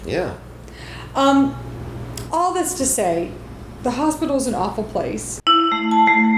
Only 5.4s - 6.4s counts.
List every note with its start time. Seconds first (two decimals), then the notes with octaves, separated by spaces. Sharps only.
5.47 E4
5.72 A3
5.91 A5
6.07 A3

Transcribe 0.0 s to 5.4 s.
Yeah. Um, all this to say, the hospital's an awful place.